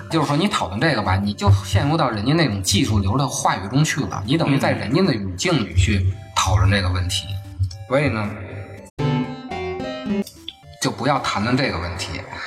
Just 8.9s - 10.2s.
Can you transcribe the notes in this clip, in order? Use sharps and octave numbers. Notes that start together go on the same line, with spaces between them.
E2 B2 D3 C4 A4
C4
F2 F#4 F5 G5
C4 D#5
G3 G#3